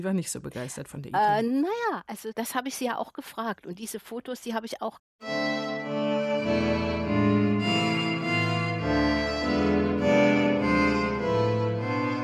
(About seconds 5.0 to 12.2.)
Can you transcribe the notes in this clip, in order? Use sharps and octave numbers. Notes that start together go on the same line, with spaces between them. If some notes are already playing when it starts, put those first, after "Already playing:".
D3 A3 C4 E5
D3 A3 D4 D5
E2 B2 A3 E4
A2 G#3 D4 F4
C3 E3 A3 E4 F5
A2 E3 B3 F4 F5
D2 D3 F3 E5
E2 D3 G#3 B3 F4
F2 C3 G#3 B3 D4 D5
D2 C3 F3 G#3 D4 C5
A2 F3 A3 E4 B4
B2 B3 D4 C5